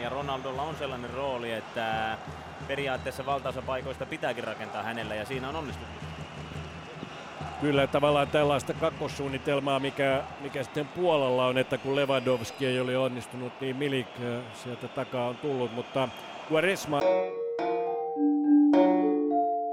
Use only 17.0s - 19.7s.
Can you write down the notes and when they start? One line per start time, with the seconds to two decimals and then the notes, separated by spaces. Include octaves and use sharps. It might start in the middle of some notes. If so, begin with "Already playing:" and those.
17.01 F#3 A#4
17.29 A#4
17.59 F3 A#4
17.87 G5
18.16 D4
18.44 D4
18.73 F#3 F4
19.02 A4
19.31 F5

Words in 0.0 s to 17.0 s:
ja Ronaldolla on sellainen rooli, että periaatteessa valtaosa paikoista pitääkin rakentaa hänellä ja siinä on onnistuttu. Kyllä tavallaan tällaista kakkossuunnitelmaa, mikä, mikä sitten puolella on, että kun Lewandowski ei ole onnistunut, niin Milik sieltä takaa on tullut, mutta Quaresma